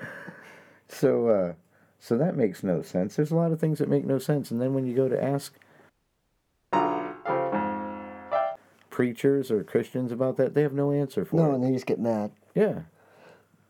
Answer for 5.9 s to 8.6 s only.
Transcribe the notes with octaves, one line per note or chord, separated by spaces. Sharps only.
B1 D3 F4 G#4 A#5
C#3 F3 G4 A4 F5
F2 G#2
D5 E5 F5 G5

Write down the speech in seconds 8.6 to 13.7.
preachers or Christians about that, they have no answer for No, it. No, and they just get mad. Yeah.